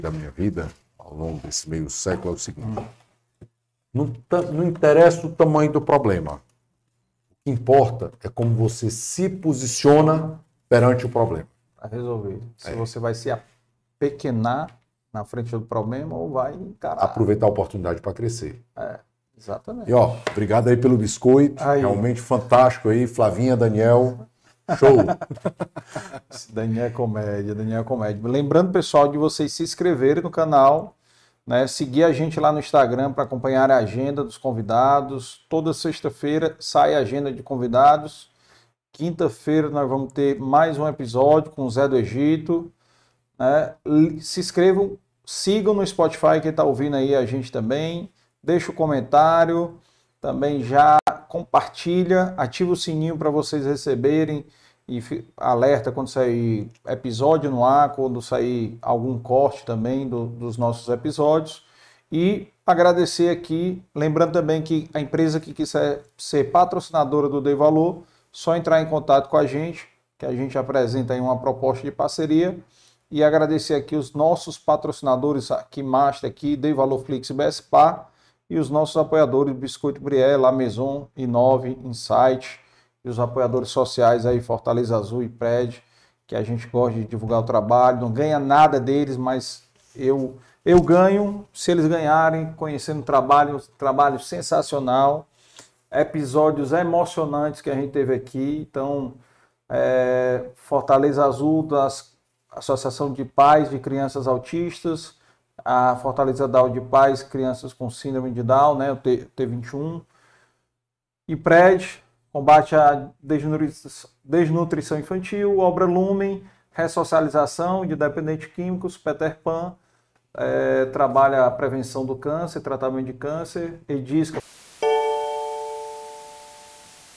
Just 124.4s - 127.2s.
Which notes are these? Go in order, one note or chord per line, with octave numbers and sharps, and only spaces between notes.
A4 D5 F#5 A5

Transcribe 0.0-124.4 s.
da minha vida ao longo desse meio século é o seguinte: não, não interessa o tamanho do problema. O que importa é como você se posiciona perante o problema. Para resolver. Se é. você vai se apequenar na frente do problema ou vai encarar. Aproveitar a oportunidade para crescer. É. Exatamente. E ó, obrigado aí pelo biscoito, Aí. realmente fantástico aí, Flavinha, Daniel, show. Daniel é comédia, Daniel é comédia. Lembrando, pessoal, de vocês se inscreverem no canal, né? Seguir a gente lá no Instagram para acompanhar a agenda dos convidados. Toda sexta-feira sai a agenda de convidados. Quinta-feira nós vamos ter mais um episódio com o Zé do Egito. né? Se inscrevam, sigam no Spotify quem está ouvindo aí a gente também. Deixa o comentário, também já compartilha, ativa o sininho para vocês receberem e alerta quando sair episódio no ar, quando sair algum corte também do- dos nossos episódios. E agradecer aqui, lembrando também que a empresa que quiser ser patrocinadora do Dei Valor, só entrar em contato com a gente, que a gente apresenta aí uma proposta de parceria. E agradecer aqui os nossos patrocinadores aqui, Master aqui, Dei Valor Flix e BSPA, e os nossos apoiadores Biscoito Brié, La Maison, Inove, Insight, e os apoiadores sociais aí, Fortaleza Azul e Pred, que a gente gosta de divulgar o trabalho, não ganha nada deles, mas eu, eu ganho se eles ganharem, conhecendo o trabalho, um trabalho sensacional, episódios emocionantes que a gente teve aqui, então é, Fortaleza Azul das Associação de Pais de Crianças Autistas, a Fortaleza Down de Pais Crianças com Síndrome de Down, né, o T, T21, e PRED, combate à desnutrição, desnutrição infantil, Obra Lumen, ressocialização de dependentes químicos, Peter Pan, é, trabalha a prevenção do câncer, tratamento de câncer, Edisca